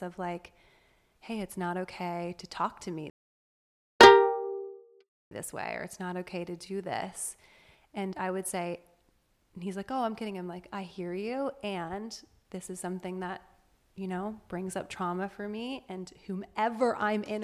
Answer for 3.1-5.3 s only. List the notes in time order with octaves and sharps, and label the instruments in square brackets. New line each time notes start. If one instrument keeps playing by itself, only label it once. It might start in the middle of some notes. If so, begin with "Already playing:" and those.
[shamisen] G4 A#4